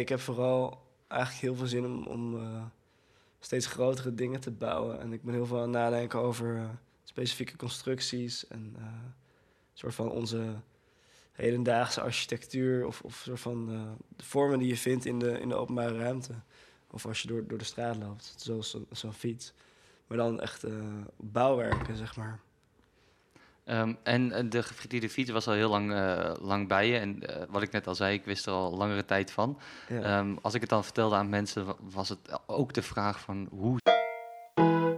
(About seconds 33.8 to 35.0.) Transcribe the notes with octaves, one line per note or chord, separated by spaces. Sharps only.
A#4 E5 F5
E3 G#3 B4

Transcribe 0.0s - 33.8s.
Ik heb vooral eigenlijk heel veel zin om, om steeds grotere dingen te bouwen. En ik ben heel veel aan het nadenken over specifieke constructies en een soort van onze hedendaagse architectuur of, of soort van de vormen die je vindt in de, in de openbare ruimte. Of als je door, door de straat loopt, zoals zo'n fiets. Maar dan echt bouwwerken, zeg maar. Um, en de gefrituurde fiets was al heel lang, uh, lang bij je. En uh, wat ik net al zei, ik wist er al langere tijd van. Ja. Um, als ik het dan vertelde aan mensen, was het ook de vraag van hoe